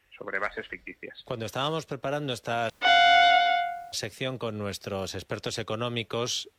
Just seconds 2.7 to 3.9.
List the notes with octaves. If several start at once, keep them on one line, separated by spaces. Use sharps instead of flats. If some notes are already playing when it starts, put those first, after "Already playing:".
F5 F#5